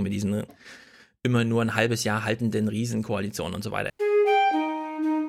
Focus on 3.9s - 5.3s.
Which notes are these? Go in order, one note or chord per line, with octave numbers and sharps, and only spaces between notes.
G#4
G5
D#4
D#4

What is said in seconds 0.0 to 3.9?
mit diesen immer nur ein halbes Jahr haltenden Riesenkoalitionen und so weiter.